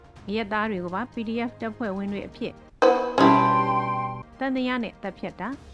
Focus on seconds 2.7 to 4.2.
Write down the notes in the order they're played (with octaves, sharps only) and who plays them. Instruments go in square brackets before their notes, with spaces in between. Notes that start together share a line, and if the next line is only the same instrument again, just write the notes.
[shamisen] B3 E4 C5
[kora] B2 G3 D4 [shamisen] C#4 E4 [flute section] G5 C6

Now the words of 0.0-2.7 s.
ရဲသားတွေကိုပါ PDF တပ်ဖွဲ့ဝင်တွေအဖြစ်